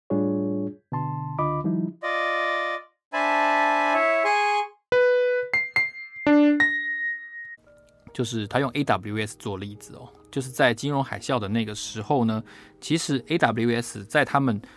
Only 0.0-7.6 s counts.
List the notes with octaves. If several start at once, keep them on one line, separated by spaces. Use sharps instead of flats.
A2 G3 D4 F4 G#4 C#5
B2 D3 A5 C6
C#2 D3 F4 D#5 B5 D6
D#3 F3 G3 D#4 E4
F4 D5 D#5
D4 C5 E5 G#5 A5 B5
E4 C#5 E5
G#4 G#5 C6 C#6
B4
C7
C7
D4
A#6